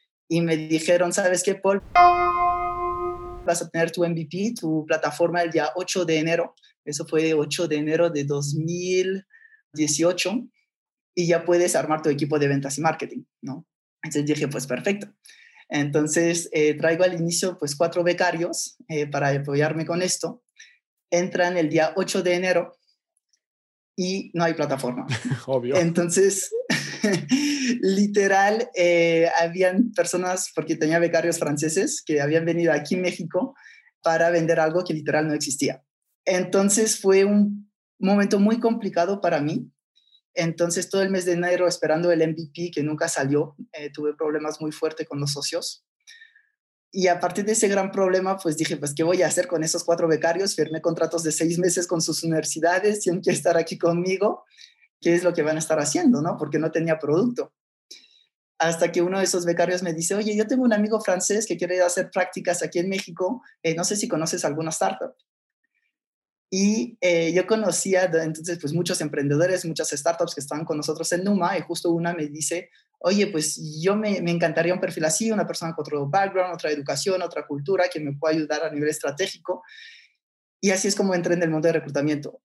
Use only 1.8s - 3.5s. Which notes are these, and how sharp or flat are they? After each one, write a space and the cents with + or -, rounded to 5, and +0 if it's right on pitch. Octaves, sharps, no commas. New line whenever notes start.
F4 +25 C6 +0 D#6 +0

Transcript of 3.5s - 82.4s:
Vas a tener tu MVP, tu plataforma el día 8 de enero. Eso fue 8 de enero de 2018 y ya puedes armar tu equipo de ventas y marketing, ¿no? Entonces dije, pues perfecto. Entonces eh, traigo al inicio pues cuatro becarios eh, para apoyarme con esto. Entran el día 8 de enero y no hay plataforma. Obvio. Entonces literal, eh, habían personas, porque tenía becarios franceses, que habían venido aquí en México para vender algo que literal no existía. Entonces fue un momento muy complicado para mí. Entonces todo el mes de enero esperando el MVP que nunca salió, eh, tuve problemas muy fuertes con los socios. Y a partir de ese gran problema, pues dije, pues, ¿qué voy a hacer con esos cuatro becarios? Firmé contratos de seis meses con sus universidades, tienen que estar aquí conmigo qué es lo que van a estar haciendo, ¿no? Porque no tenía producto. Hasta que uno de esos becarios me dice, oye, yo tengo un amigo francés que quiere hacer prácticas aquí en México, eh, no sé si conoces alguna startup. Y eh, yo conocía entonces pues muchos emprendedores, muchas startups que estaban con nosotros en Numa y justo una me dice, oye, pues yo me, me, encantaría un perfil así, una persona con otro background, otra educación, otra cultura que me pueda ayudar a nivel estratégico. Y así es como entré en el mundo de reclutamiento.